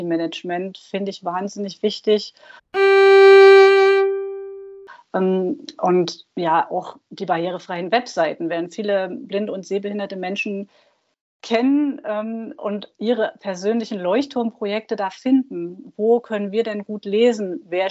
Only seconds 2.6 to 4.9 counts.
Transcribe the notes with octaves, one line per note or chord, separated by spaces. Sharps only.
G4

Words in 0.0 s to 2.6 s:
Management finde ich wahnsinnig wichtig.